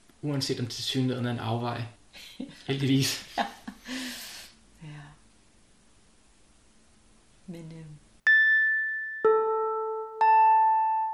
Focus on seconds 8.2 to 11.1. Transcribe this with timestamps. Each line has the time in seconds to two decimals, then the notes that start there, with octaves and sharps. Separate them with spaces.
8.27 A6
9.25 A4
10.21 A5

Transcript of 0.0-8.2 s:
Uanset om til synligheden er en afvej. Heldigvis. ja. Men øh,